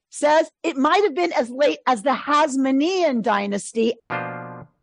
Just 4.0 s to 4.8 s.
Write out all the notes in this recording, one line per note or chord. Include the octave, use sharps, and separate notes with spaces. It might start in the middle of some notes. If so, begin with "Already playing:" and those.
B2 F3 A#3 D4 F4 C5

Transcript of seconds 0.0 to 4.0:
says it might have been as late as the Hasmonean dynasty